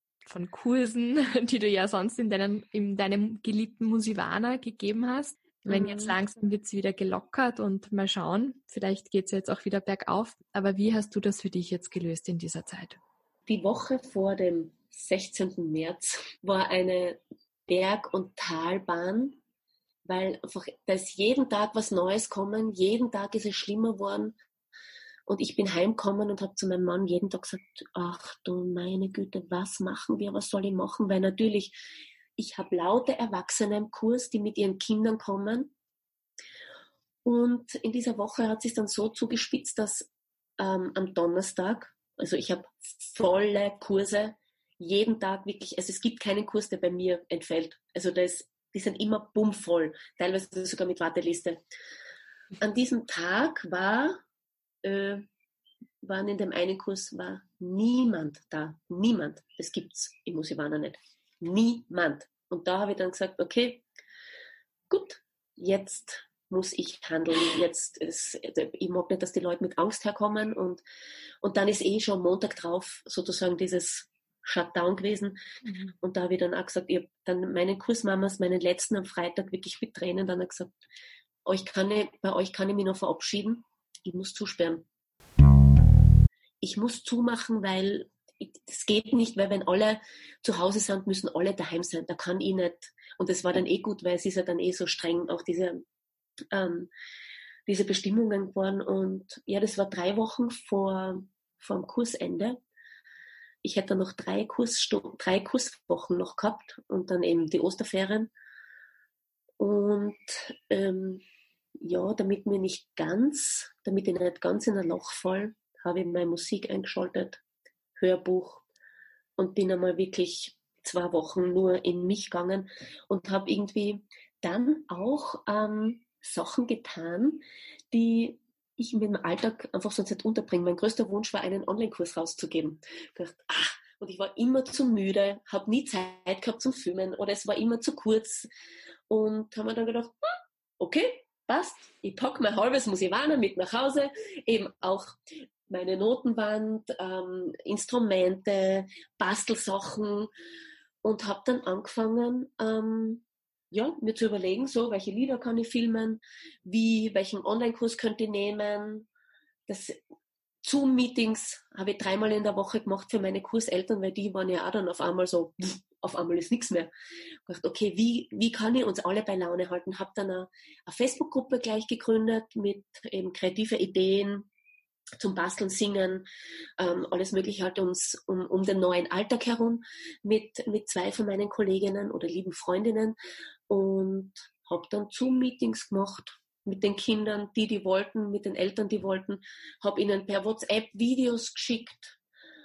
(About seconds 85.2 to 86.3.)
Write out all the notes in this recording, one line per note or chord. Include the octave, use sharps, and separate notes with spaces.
C#2
D#1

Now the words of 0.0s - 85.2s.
Von Kursen, die du ja sonst in deinem, in deinem geliebten Musivana gegeben hast. Wenn jetzt mhm. langsam wird's wieder gelockert und mal schauen, vielleicht geht's jetzt auch wieder bergauf. Aber wie hast du das für dich jetzt gelöst in dieser Zeit? Die Woche vor dem 16. März war eine Berg- und Talbahn weil einfach, da ist jeden Tag was Neues kommen, jeden Tag ist es schlimmer worden. Und ich bin heimgekommen und habe zu meinem Mann jeden Tag gesagt, ach du meine Güte, was machen wir, was soll ich machen? Weil natürlich, ich habe laute Erwachsene im Kurs, die mit ihren Kindern kommen. Und in dieser Woche hat sich dann so zugespitzt, dass ähm, am Donnerstag, also ich habe volle Kurse, jeden Tag wirklich, also es gibt keinen Kurs, der bei mir entfällt. Also da ist die sind immer bummvoll, teilweise sogar mit Warteliste. An diesem Tag war, äh, waren in dem einen Kurs war niemand da. Niemand. Das gibt's im Musivana nicht. Niemand. Und da habe ich dann gesagt, okay, gut, jetzt muss ich handeln. Jetzt ist, ich mag nicht, dass die Leute mit Angst herkommen und, und dann ist eh schon Montag drauf sozusagen dieses Shutdown gewesen. Mhm. Und da habe ich dann auch gesagt, ich habe dann meinen Kursmamas, meinen letzten am Freitag wirklich mit Tränen dann gesagt, euch kann ich, bei euch kann ich mich noch verabschieden. Ich muss zusperren.